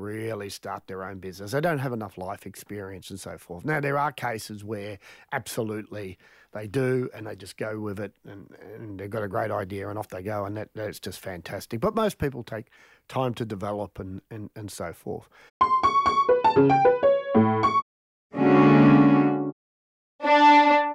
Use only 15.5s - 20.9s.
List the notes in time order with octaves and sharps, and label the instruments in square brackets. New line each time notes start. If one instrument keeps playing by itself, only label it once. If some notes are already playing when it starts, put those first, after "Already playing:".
[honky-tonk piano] C6
C#6
C#6
B4
A5
C#3
G5
B4
C#5
A2
C#6
[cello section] D3 G#3 A#3 C#4 F#4
[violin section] D4